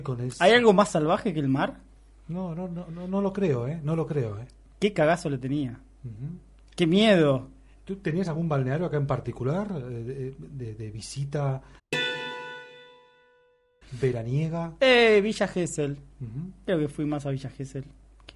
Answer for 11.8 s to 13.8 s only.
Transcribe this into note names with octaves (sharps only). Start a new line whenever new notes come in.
B4 A5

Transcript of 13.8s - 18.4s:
veraniega? Eh, Villa Gesell. Creo que fui más a Villa Gesell